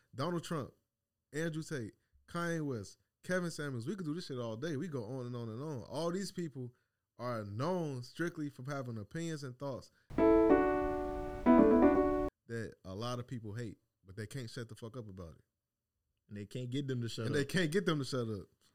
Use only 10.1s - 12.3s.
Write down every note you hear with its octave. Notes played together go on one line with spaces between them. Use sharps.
E4 A4
D4 F#4
B3 E4
A3 D4
B3 E4
D4 F#4
D4 F#4